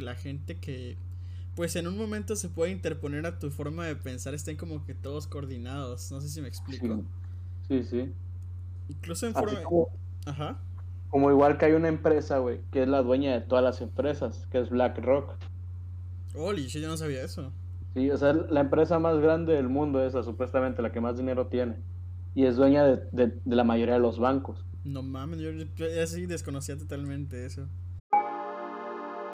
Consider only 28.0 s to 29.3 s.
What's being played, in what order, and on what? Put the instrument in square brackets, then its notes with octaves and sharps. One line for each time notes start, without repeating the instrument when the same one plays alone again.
[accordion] G3 A#3 D4 F4 G#4 [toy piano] G#5